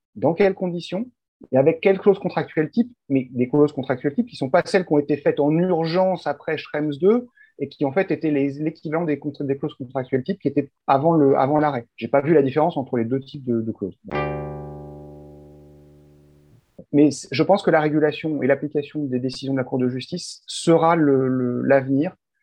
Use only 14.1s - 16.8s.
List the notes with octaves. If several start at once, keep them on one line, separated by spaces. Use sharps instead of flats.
D2 G4